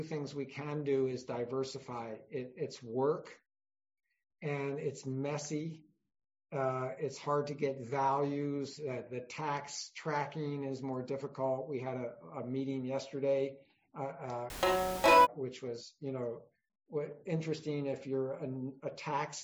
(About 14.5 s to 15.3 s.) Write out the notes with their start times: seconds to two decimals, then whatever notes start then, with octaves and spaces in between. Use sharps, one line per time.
14.63 F#3
15.04 C#4 E4 B4